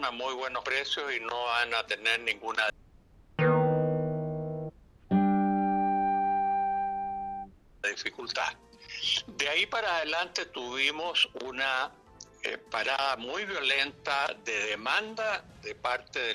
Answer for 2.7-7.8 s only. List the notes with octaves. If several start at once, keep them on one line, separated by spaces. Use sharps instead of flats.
D#2 D#3 E3 B3
G3 D4 G5